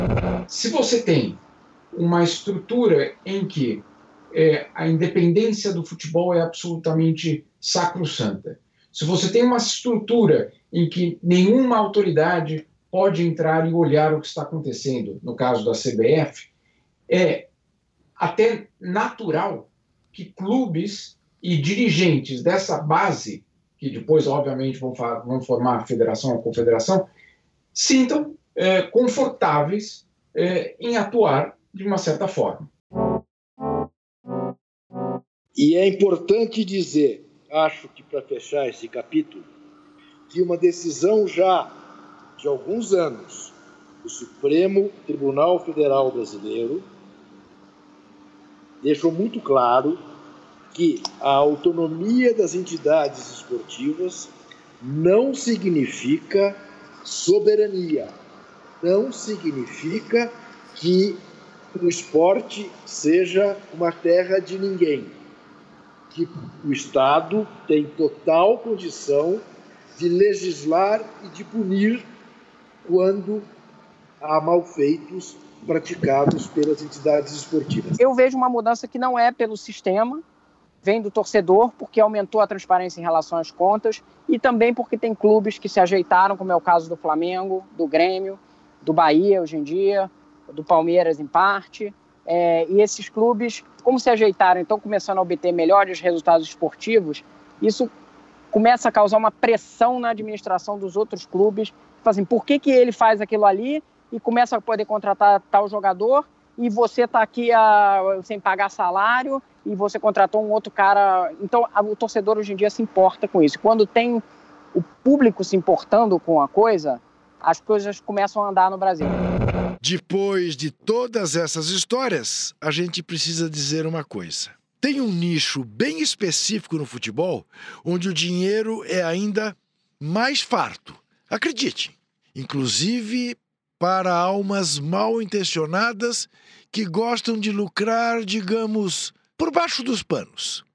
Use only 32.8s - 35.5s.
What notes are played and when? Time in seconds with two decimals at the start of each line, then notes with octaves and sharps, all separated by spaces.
32.93 D2 C3 F#3 A3
33.60 E2 D3 A3 C4
34.27 C3 F#3 B3
34.92 C3 F#3 B3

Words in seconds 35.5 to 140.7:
E é importante dizer, acho que para fechar esse capítulo, que uma decisão já de alguns anos do Supremo Tribunal Federal Brasileiro deixou muito claro que a autonomia das entidades esportivas não significa soberania, não significa que o esporte seja uma terra de ninguém, que o Estado tem total condição de legislar e de punir quando há malfeitos praticados pelas entidades esportivas. Eu vejo uma mudança que não é pelo sistema, vem do torcedor, porque aumentou a transparência em relação às contas e também porque tem clubes que se ajeitaram, como é o caso do Flamengo, do Grêmio, do Bahia hoje em dia, do Palmeiras em parte. É, e esses clubes, como se ajeitaram, então começando a obter melhores resultados esportivos, isso começa a causar uma pressão na administração dos outros clubes. Assim, por que, que ele faz aquilo ali e começa a poder contratar tal jogador e você está aqui a, sem pagar salário e você contratou um outro cara. Então, a, o torcedor hoje em dia se importa com isso. Quando tem o público se importando com a coisa, as coisas começam a andar no Brasil. Depois de todas essas histórias, a gente precisa dizer uma coisa. Tem um nicho bem específico no futebol onde o dinheiro é ainda mais farto. Acredite, inclusive para almas mal intencionadas que gostam de lucrar, digamos, por baixo dos panos.